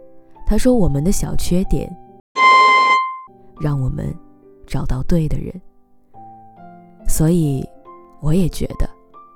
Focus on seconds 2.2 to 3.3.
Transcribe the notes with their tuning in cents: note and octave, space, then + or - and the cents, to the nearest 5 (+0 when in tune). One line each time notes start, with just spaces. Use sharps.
C6 -5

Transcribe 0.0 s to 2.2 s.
他说：“我们的小缺点，